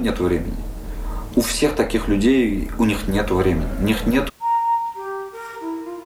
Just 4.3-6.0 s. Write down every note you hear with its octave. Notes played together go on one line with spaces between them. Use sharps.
A#5
G4
A#4
E4
F4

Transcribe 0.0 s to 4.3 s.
нет времени. У всех таких людей, у них нет времени. У них нет